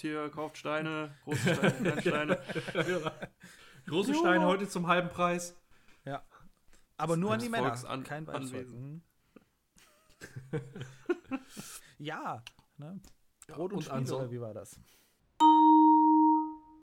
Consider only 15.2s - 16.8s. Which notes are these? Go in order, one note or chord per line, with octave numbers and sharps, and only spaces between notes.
D#4 A#5